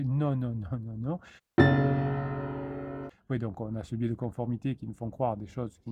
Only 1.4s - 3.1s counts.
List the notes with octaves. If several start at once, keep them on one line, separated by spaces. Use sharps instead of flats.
F#1 B1 C#3 A6